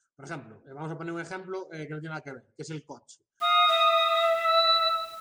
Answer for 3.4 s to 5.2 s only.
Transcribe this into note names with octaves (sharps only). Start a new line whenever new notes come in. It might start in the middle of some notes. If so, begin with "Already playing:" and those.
F5 D#6
E5
E6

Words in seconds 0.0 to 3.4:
Por ejemplo, eh, vamos a poner un ejemplo que no tiene nada que ver, que es el coche.